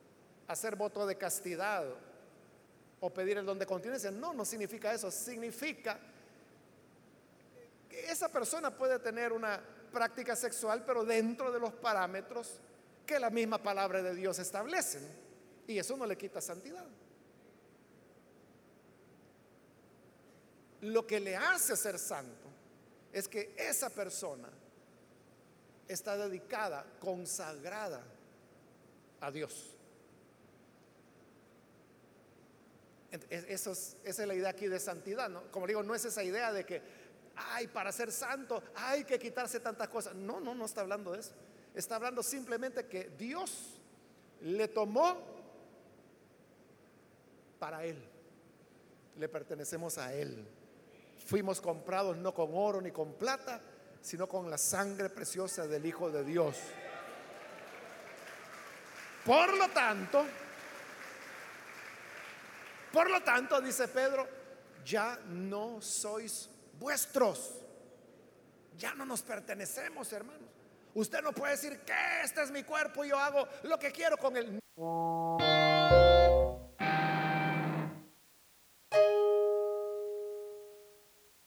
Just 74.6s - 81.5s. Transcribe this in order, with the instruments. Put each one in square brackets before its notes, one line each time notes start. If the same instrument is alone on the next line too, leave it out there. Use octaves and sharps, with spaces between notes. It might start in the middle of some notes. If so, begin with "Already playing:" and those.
[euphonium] E3
[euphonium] D#3 [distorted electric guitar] F4
[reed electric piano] C2 C5 [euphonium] B2
[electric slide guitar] G2 D#3 E3 [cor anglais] G5
[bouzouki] G#4 D#5 G#5